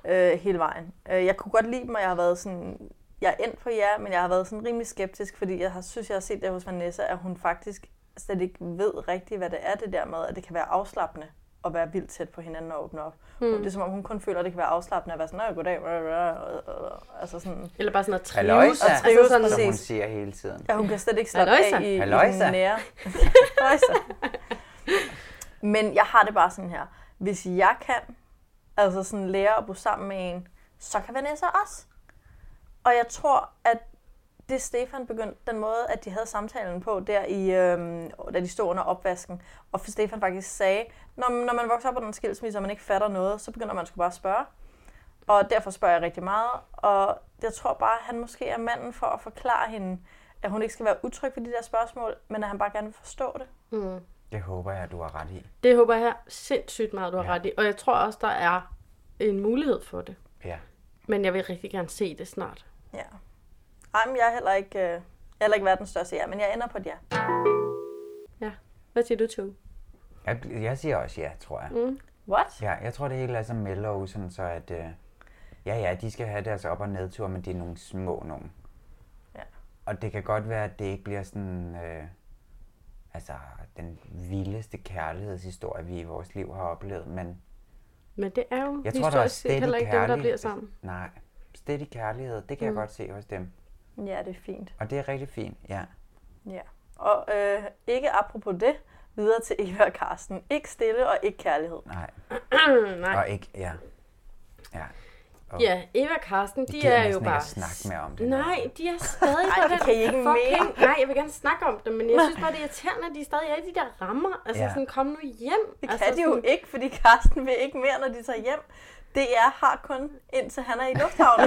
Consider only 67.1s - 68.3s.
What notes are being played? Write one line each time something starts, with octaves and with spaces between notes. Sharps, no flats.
B2 F#3 A3
F4
G#4